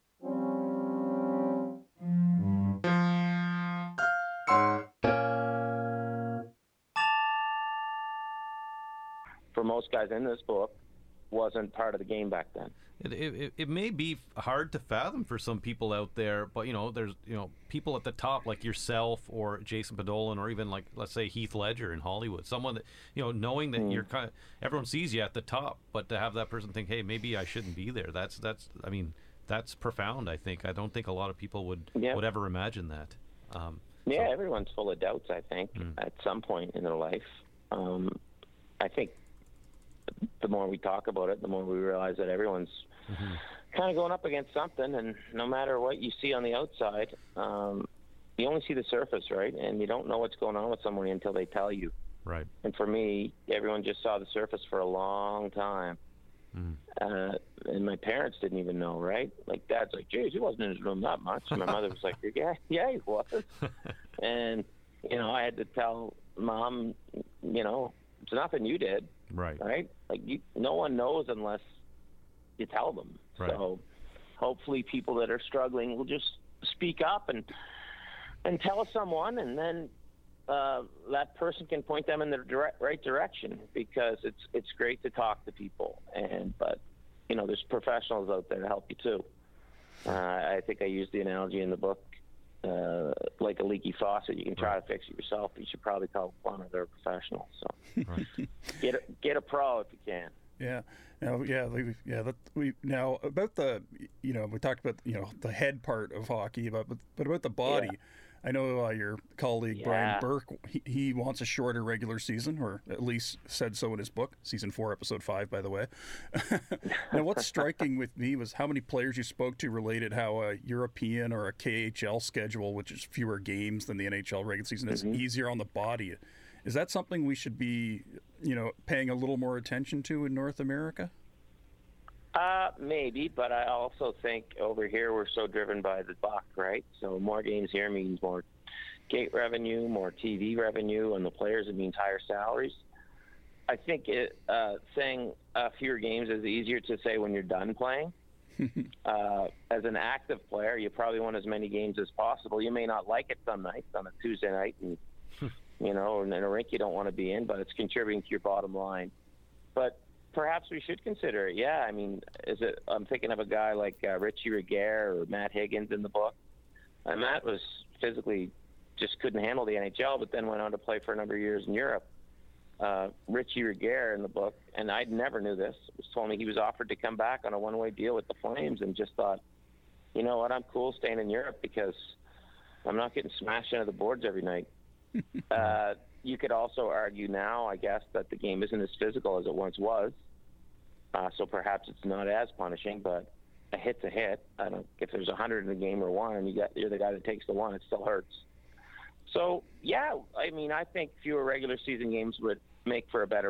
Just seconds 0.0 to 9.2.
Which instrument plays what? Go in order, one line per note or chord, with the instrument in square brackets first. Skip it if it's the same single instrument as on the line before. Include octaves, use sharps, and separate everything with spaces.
[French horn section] F3 G3 C4 C#4
[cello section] F3
G2
[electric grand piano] F3
F5 F6 G6
G#2 C#5 F#5 C6 E6 C#7
[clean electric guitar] A#2 A#3 C#4
[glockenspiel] A5 D6 A6 F7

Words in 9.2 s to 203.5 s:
for most guys in this book wasn't part of the game back then. It, it, it may be hard to fathom for some people out there, but you know, there's you know people at the top like yourself or Jason Podollan or even like let's say Heath Ledger in Hollywood, someone that you know knowing that mm. you're kind of everyone sees you at the top, but to have that person think, hey, maybe I shouldn't be there. That's that's I mean that's profound. I think I don't think a lot of people would yeah. would ever imagine that. Um, yeah, so. everyone's full of doubts. I think mm. at some point in their life. Um, I think the more we talk about it, the more we realize that everyone's mm-hmm. kind of going up against something, and no matter what you see on the outside, um, you only see the surface, right? And you don't know what's going on with someone until they tell you. Right. And for me, everyone just saw the surface for a long time. Mm. Uh, and my parents didn't even know, right? Like, dad's like, geez, he wasn't in his room that much. And my mother was like, yeah, yeah, he was. and, you know, I had to tell mom, you know, it's nothing you did. Right. Right? Like, you, no one knows unless you tell them. Right. So hopefully people that are struggling will just speak up and and tell someone and then uh, that person can point them in the direct, right direction because it's it's great to talk to people and but you know there's professionals out there to help you too. Uh, I think I used the analogy in the book uh, like a leaky faucet. You can try to fix it yourself, but you should probably call one of their professionals. So right. get a, get a pro if you can. Yeah. Now, yeah, yeah. That, we now about the, you know, we talked about you know the head part of hockey, but but about the body. Yeah. I know uh, your colleague yeah. Brian Burke. He, he, wants a shorter regular season, or at least said so in his book, season four, episode five, by the way. now, what's striking with me was how many players you spoke to related how a European or a KHL schedule, which is fewer games than the NHL regular season, is mm-hmm. easier on the body. Is that something we should be, you know, paying a little more attention to in North America? Uh, maybe, but I also think over here we're so driven by the buck, right? So more games here means more gate revenue, more TV revenue, and the players it means higher salaries. I think it, uh, saying uh, fewer games is easier to say when you're done playing. uh, as an active player, you probably want as many games as possible. You may not like it some nights on a Tuesday night, and you know, in a rink you don't want to be in, but it's contributing to your bottom line. But perhaps we should consider it. Yeah, I mean, is it? I'm thinking of a guy like uh, Richie Regehr or Matt Higgins in the book. And Matt was physically just couldn't handle the NHL, but then went on to play for a number of years in Europe. Uh, Richie Regehr in the book, and I never knew this, was told me he was offered to come back on a one-way deal with the Flames, and just thought, you know what, I'm cool staying in Europe because I'm not getting smashed into the boards every night. uh, you could also argue now, I guess, that the game isn't as physical as it once was. Uh, so perhaps it's not as punishing, but a hit's a hit. I don't. If there's a hundred in the game or one, and you got you're the guy that takes the one, it still hurts. So yeah, I mean, I think fewer regular season games would make for a better